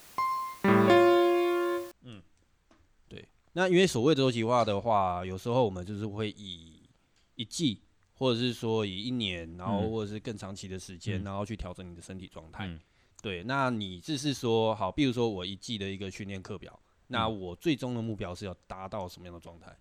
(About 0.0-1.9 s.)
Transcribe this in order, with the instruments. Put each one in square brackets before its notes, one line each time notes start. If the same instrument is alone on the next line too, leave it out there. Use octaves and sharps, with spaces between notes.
[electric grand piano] C6
A2 G3
F4 C#5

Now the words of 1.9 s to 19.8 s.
嗯。对那因为所谓的周期化的话，有时候我们就是会以一季，或者是说以一年，然后或者是更长期的时间，然后去调整你的身体状态。对，那你就是说，好，比如说我一季的一个训练课表，那我最终的目标是要达到什么样的状态？